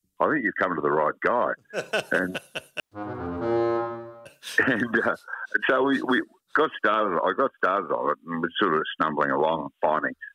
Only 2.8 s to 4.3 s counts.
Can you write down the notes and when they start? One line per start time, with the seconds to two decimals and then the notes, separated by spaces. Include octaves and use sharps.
2.94 G#2
3.05 B2
3.17 F2
3.28 F2
3.39 A#2